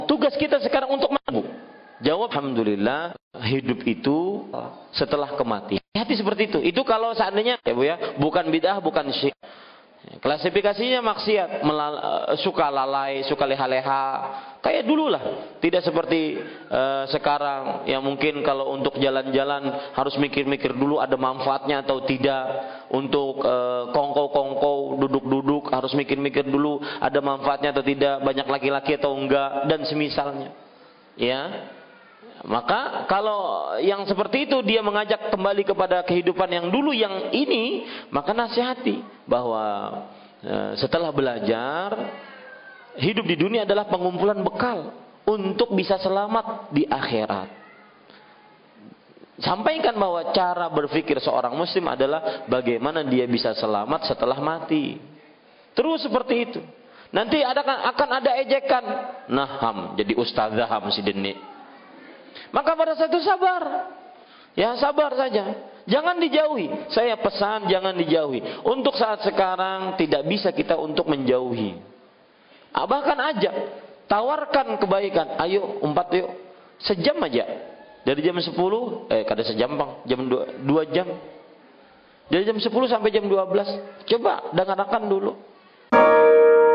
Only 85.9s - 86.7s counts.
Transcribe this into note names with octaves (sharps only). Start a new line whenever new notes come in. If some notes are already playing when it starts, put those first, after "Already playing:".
D#4 A#4 C#5 D6